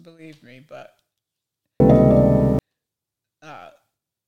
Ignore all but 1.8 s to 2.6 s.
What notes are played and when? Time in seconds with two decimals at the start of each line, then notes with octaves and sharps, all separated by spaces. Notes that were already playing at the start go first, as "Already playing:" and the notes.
Already playing: C#2 C3 D#3 G3 A#3 A4 B4
1.89 D#5
2.10 D5